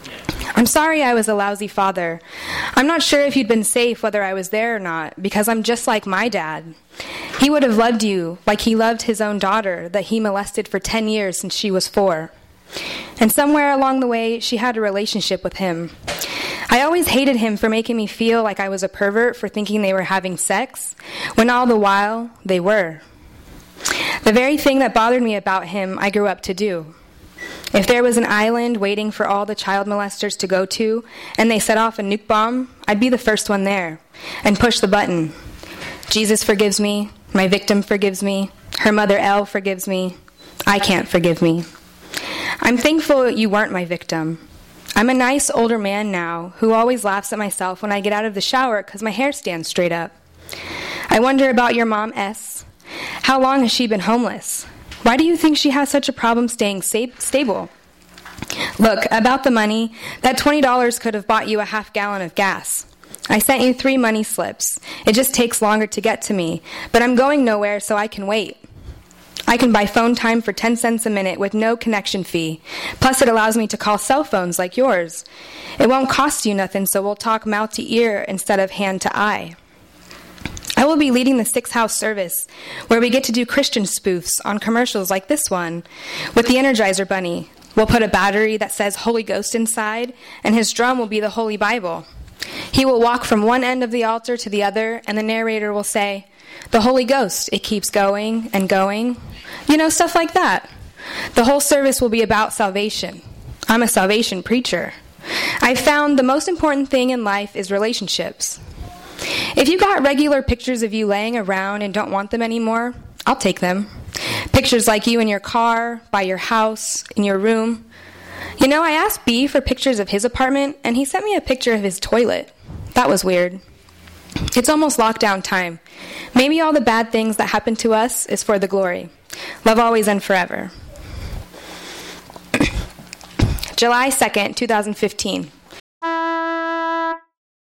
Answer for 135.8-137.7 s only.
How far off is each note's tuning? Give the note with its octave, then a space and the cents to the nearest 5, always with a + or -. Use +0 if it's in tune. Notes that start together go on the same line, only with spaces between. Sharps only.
E4 +0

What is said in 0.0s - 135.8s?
I'm sorry I was a lousy father. I'm not sure if you'd been safe whether I was there or not, because I'm just like my dad. He would have loved you like he loved his own daughter that he molested for 10 years since she was four. And somewhere along the way, she had a relationship with him. I always hated him for making me feel like I was a pervert for thinking they were having sex, when all the while they were. The very thing that bothered me about him, I grew up to do. If there was an island waiting for all the child molesters to go to, and they set off a nuke bomb, I'd be the first one there and push the button. Jesus forgives me, my victim forgives me, her mother Elle forgives me, I can't forgive me. I'm thankful you weren't my victim. I'm a nice older man now who always laughs at myself when I get out of the shower because my hair stands straight up. I wonder about your mom, S. How long has she been homeless? Why do you think she has such a problem staying stable? Look, about the money, that $20 could have bought you a half gallon of gas. I sent you three money slips. It just takes longer to get to me, but I'm going nowhere so I can wait. I can buy phone time for 10 cents a minute with no connection fee. Plus, it allows me to call cell phones like yours. It won't cost you nothing, so we'll talk mouth to ear instead of hand to eye. I will be leading the Six House service, where we get to do Christian spoofs on commercials like this one with the Energizer Bunny. We'll put a battery that says Holy Ghost inside, and his drum will be the Holy Bible. He will walk from one end of the altar to the other, and the narrator will say, The Holy Ghost, it keeps going and going. You know, stuff like that. The whole service will be about salvation. I'm a salvation preacher. I've found the most important thing in life is relationships. If you got regular pictures of you laying around and don't want them anymore, I'll take them. Pictures like you in your car, by your house, in your room. You know, I asked B for pictures of his apartment, and he sent me a picture of his toilet. That was weird. It's almost lockdown time. Maybe all the bad things that happen to us is for the glory. Love always and forever. July 2nd, 2015.